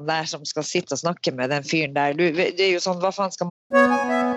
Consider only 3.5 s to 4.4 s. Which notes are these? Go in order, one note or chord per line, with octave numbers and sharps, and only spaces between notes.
B3 C#5
G#5
B3
E5